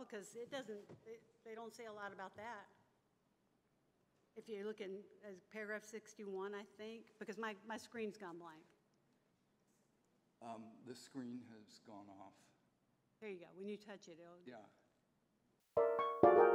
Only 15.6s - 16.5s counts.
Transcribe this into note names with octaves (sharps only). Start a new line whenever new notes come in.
A#4 D5 E5 C6
C#6
F4 F#4 G#4 A4 D5 F5
G#4 A#4 G5